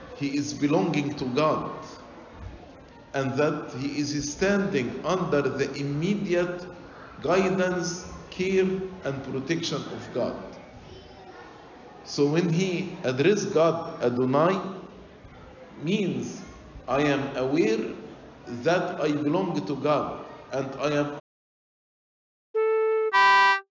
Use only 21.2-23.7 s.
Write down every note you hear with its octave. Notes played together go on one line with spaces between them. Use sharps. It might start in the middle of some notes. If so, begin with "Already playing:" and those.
A4
G4 B5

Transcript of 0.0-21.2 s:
he is belonging to God and that he is standing under the immediate guidance, care, and protection of God. So when he addressed God Adonai, means I am aware that I belong to God and I am